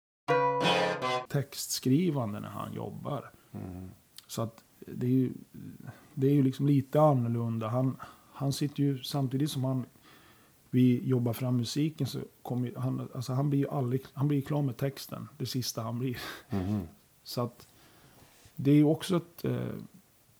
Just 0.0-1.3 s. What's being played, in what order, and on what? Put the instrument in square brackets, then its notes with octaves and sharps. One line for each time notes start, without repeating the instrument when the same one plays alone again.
[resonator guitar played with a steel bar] C#3 B4
[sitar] F2 G#2 F3
B2